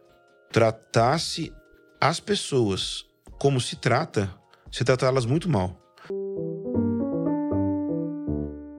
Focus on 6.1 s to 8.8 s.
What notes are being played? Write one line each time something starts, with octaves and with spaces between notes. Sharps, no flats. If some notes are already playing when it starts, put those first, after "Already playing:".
Already playing: G3
E3
B3
G2 A#3
C#4
E3
D4
G2 D4
E3
D2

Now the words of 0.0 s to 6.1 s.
tratasse as pessoas como se trata, você trata elas muito mal.